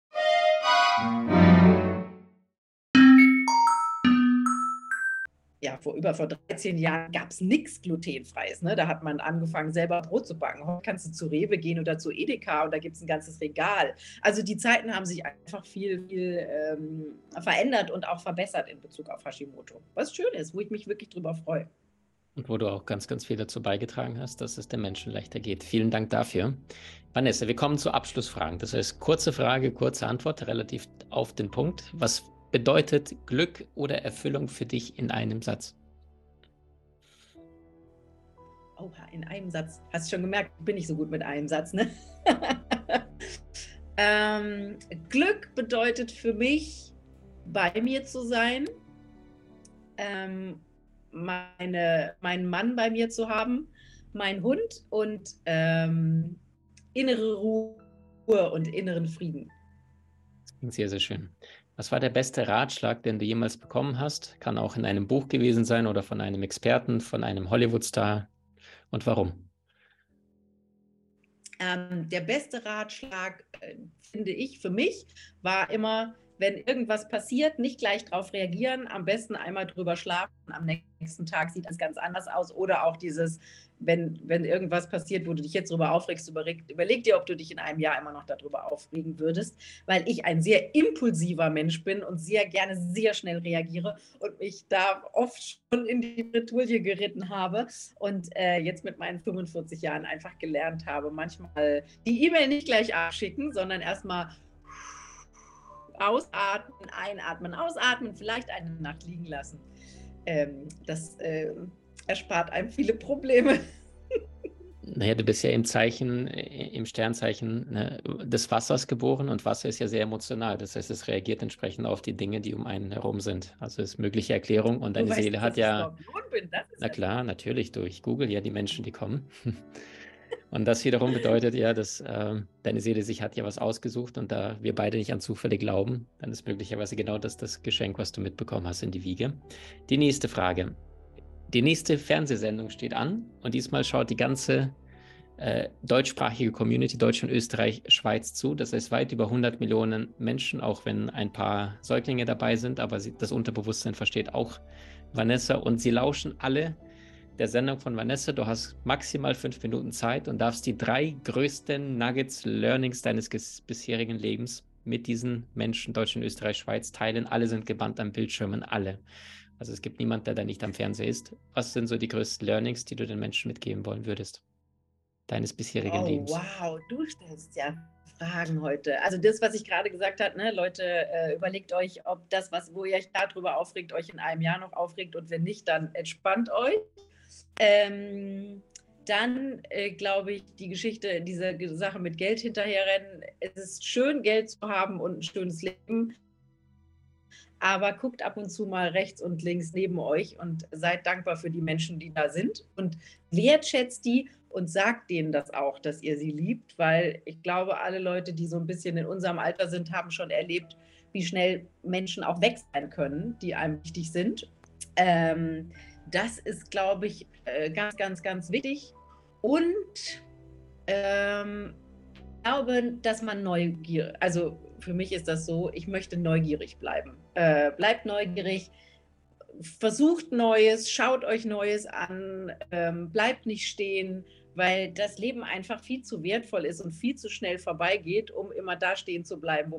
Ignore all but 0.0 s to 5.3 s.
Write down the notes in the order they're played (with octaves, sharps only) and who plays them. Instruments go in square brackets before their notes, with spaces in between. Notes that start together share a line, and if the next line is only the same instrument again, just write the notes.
[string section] D#5 F5
F5 G5 B5 C#6 D#6 F#6
A#2
F#2 E3 F3 G3 B3 D#4
F#3 A3
[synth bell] C4
C#7
A#5
E6
B3
E6
G6